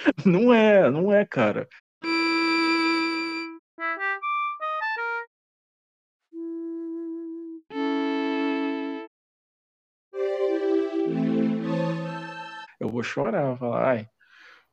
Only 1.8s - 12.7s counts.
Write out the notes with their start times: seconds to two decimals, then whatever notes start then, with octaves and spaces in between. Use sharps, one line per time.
2.04 E4 D7
3.79 E4
3.99 G4
4.22 D6
4.61 D#5
4.82 A5
4.97 A#4
6.33 E4
7.73 C#4 E4 A4
10.12 G4 C5 D5
10.46 E4 G4
11.05 E3 A3 C4
11.58 E3 C5 C#5 A5 D#6 A6
11.98 A5 E6 G6